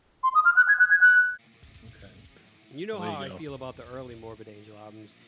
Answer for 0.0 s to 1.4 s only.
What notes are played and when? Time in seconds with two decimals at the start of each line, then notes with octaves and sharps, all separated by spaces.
0.23 C6
0.35 D#6
0.45 F6
0.56 F#6
0.68 G#6
0.79 F#6
0.91 G#6
1.01 F#6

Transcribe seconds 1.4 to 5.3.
Okay. You know how you I feel about the early Morbid Angel albums.